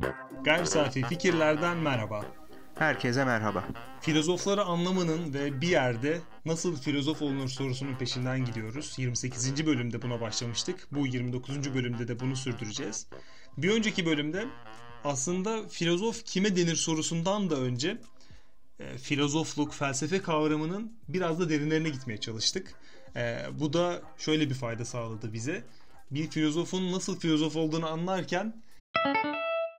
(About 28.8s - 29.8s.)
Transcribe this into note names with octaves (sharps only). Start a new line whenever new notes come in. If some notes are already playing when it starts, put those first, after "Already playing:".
E5
C#4
A4
D4
E5